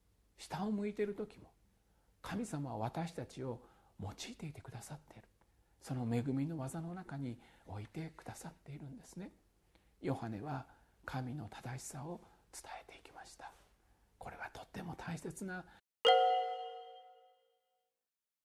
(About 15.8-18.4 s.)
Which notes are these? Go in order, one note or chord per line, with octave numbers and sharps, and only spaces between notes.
A#4 C5 F#5